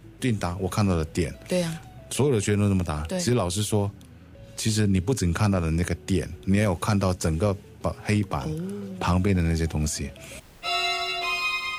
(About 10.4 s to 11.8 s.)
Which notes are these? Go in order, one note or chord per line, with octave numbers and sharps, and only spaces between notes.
F#4 F5 E6
C6 D#6